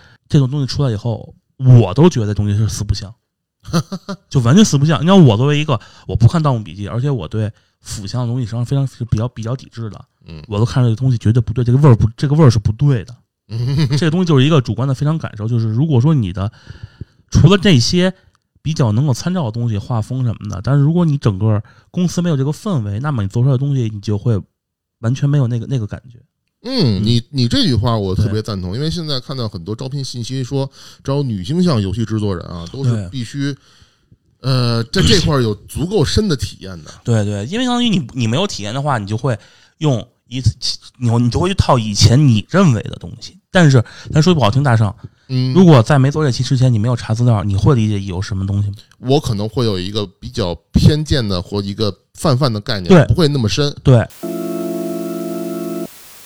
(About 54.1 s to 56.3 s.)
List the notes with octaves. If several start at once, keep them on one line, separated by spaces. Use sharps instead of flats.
F3 A3 C#4 E4 F4 E5